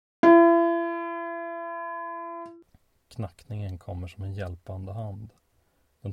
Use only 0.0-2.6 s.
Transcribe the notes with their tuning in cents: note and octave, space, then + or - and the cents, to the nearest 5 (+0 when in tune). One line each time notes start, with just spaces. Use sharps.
E4 +40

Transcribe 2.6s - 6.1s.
Knackningen kommer som en hjälpande hand. Den